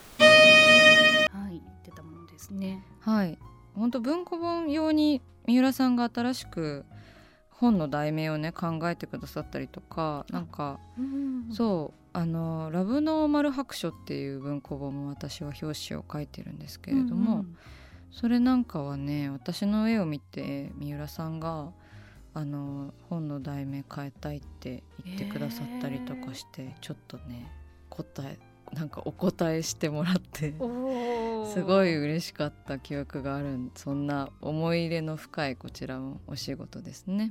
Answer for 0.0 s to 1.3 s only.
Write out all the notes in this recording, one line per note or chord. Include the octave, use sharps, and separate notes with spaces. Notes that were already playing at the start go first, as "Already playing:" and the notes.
D#5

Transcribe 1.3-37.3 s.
はい出たものですね。はい。本当文庫本用に三浦さんが新しく本の題名をね考えてくださったりとかなんかうんそうあの「ラブノーマル白書」っていう文庫本も私は表紙を書いてるんですけれども、うんうん。それなんかはね私の絵を見て三浦さんがあの本の題名変えたいって言ってくださったりとかして、ちょっとね答えなんかお答えしてもらってすごい嬉しかった記憶があるそんな思い入れの深いこちらもお仕事ですね。